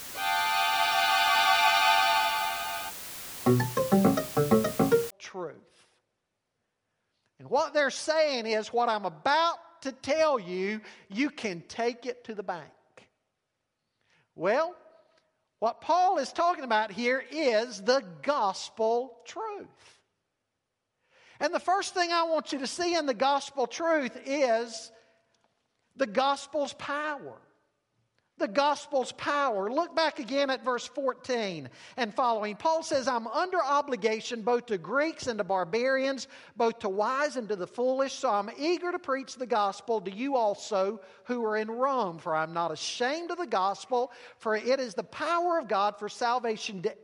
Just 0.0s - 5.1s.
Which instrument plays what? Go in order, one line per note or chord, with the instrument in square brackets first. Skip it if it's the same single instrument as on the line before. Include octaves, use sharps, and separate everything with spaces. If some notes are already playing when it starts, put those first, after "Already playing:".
[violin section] F5 G5 A5 D6 D#6 F#6
[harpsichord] B2
A5
C5
G3
A1
D#5
D3
A2
D#5
A1
A#4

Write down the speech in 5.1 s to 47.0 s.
truth. And what they're saying is what I'm about to tell you, you can take it to the bank. Well, what Paul is talking about here is the gospel truth. And the first thing I want you to see in the gospel truth is the gospel's power the gospel's power. Look back again at verse 14 and following. Paul says, I'm under obligation both to Greeks and to barbarians, both to wise and to the foolish. So I'm eager to preach the gospel to you also who are in Rome. For I'm not ashamed of the gospel, for it is the power of God for salvation to